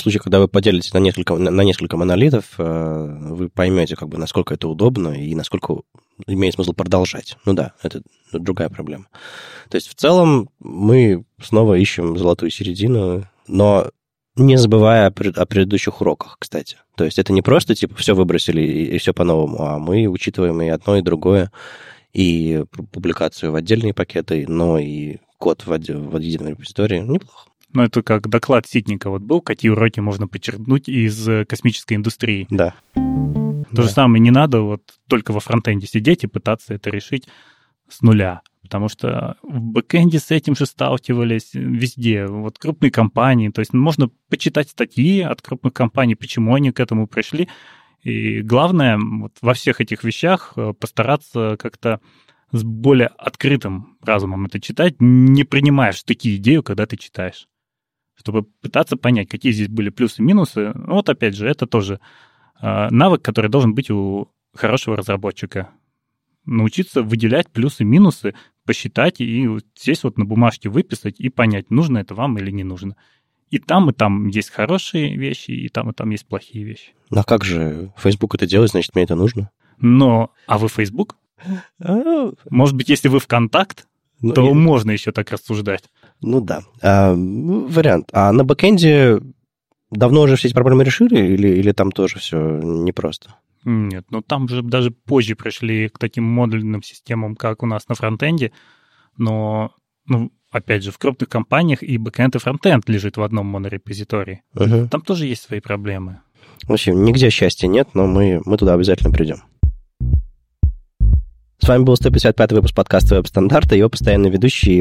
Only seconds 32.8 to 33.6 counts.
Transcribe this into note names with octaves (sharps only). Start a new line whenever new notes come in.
D2 C4
D3
D3 A3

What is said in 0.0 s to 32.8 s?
случае, когда вы поделитесь на несколько, на несколько монолитов, э, вы поймете, как бы, насколько это удобно и насколько имеет смысл продолжать. Ну да, это другая проблема. То есть в целом мы снова ищем золотую середину, но не забывая о, пред, о предыдущих уроках, кстати. То есть это не просто, типа, все выбросили и, и все по-новому, а мы учитываем и одно, и другое, и публикацию в отдельные пакеты, но и код в, в едином репозитории. Неплохо. Ну, это как доклад Ситника вот был, какие уроки можно подчеркнуть из э, космической индустрии. Да.